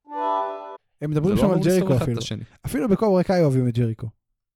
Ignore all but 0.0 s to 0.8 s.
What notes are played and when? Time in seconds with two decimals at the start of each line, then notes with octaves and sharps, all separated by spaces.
0.07 D4
0.11 D5
0.15 B4
0.19 E5
0.23 G4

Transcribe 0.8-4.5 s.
הם מדברים לא שם על אמור לסתור ג'ריקו אפילו. אפילו בקוברה קאי אוהבים את ג'ריקו.